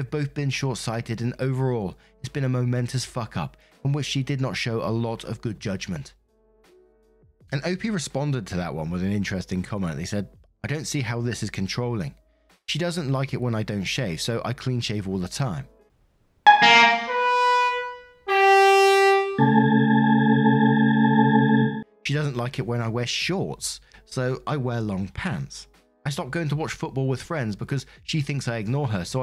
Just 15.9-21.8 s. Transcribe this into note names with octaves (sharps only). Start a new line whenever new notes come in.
G#5
A#3
B4
G4
C#3 A3 G#5 A5